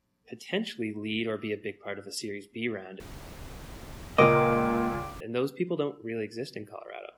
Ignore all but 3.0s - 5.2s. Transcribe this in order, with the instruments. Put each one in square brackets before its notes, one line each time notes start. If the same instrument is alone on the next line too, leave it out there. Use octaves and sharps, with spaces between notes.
[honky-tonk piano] C#2 A#2 [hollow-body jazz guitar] A#3 D#5 [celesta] A#4 [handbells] D6 D7